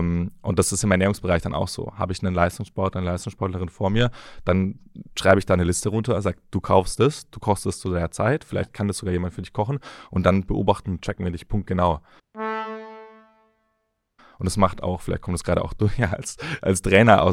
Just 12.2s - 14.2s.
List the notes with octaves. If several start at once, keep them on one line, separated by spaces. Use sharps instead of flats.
A3